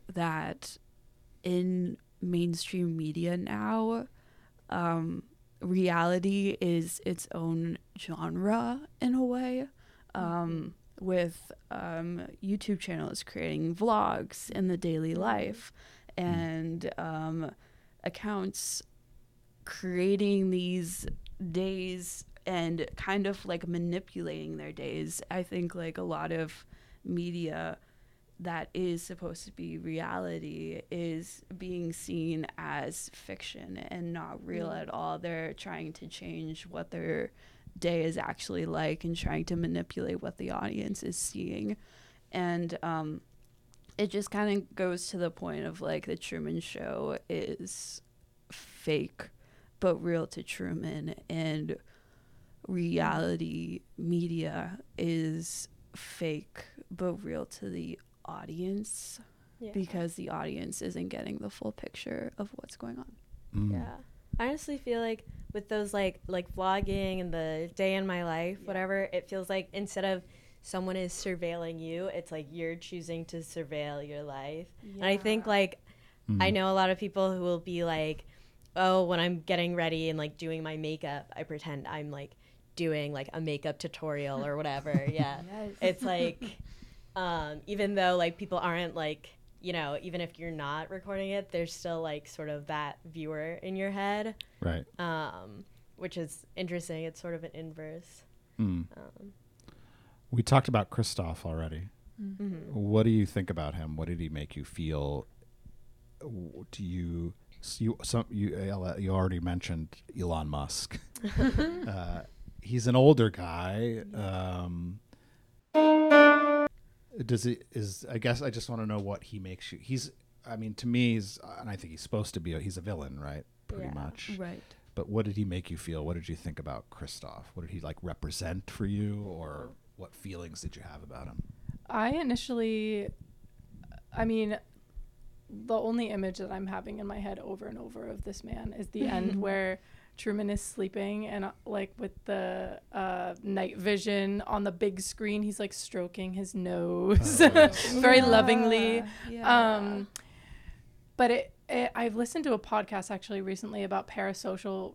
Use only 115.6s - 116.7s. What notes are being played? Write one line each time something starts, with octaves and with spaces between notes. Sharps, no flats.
D#4
D4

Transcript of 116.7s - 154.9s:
does it is I guess I just want to know what he makes you. He's I mean to me he's and I think he's supposed to be a, he's a villain, right? Pretty Yeah. much. Right. But what did he make you feel? What did you think about Christof? What did he like represent for you or what feelings did you have about him? I initially, I mean, the only image that I'm having in my head over and over of this man is the end where Truman is sleeping and uh, like with the uh, night vision on the big screen, he's like stroking his nose very Yeah, lovingly. yeah. Um, but it, it, I've listened to a podcast actually recently about parasocial